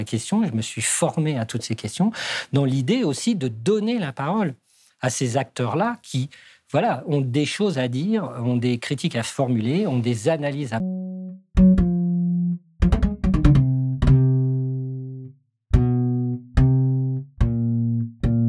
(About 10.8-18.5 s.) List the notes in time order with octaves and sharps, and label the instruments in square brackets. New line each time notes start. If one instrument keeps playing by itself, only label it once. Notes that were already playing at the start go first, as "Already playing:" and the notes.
Already playing: [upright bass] F#3
F#3
F3
F3
A3
G#3
F#3
D#3
D3
C3
B2
C3
B2
C3
A#2
A#2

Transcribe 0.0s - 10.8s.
la question, je me suis formé à toutes ces questions dans l'idée aussi de donner la parole à ces acteurs-là qui voilà, ont des choses à dire, ont des critiques à formuler, ont des analyses à